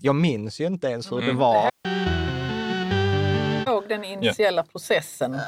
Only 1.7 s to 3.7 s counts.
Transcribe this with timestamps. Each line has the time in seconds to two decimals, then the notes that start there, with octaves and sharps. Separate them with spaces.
1.85 F#3 G4
2.06 E2 F#4
2.27 C3
2.49 A3
2.70 F#3
2.91 G2 G4
3.13 D3
3.34 A3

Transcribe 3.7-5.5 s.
ihåg den initiala processen.